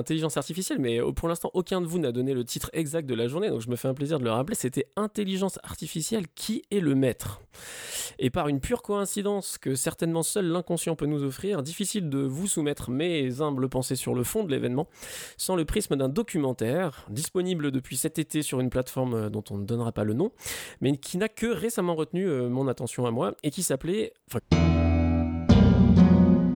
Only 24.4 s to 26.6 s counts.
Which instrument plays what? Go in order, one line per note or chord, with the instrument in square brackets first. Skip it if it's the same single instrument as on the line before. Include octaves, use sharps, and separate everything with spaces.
[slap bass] E2 D3
B1 F2 G3 A#3
F3 F#3 G#3 B3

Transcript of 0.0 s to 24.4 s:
intelligence artificielle, mais euh, pour l'instant, aucun de vous n'a donné le titre exact de la journée, donc je me fais un plaisir de le rappeler, c'était intelligence artificielle, qui est le maître Et par une pure coïncidence que certainement seul l'inconscient peut nous offrir, difficile de vous soumettre mes humbles pensées sur le fond de l'événement, sans le prisme d'un documentaire, disponible depuis cet été sur une plateforme euh, dont on ne donnera pas le nom, mais qui n'a que récemment retenu euh, mon attention à moi, et qui s'appelait, enfin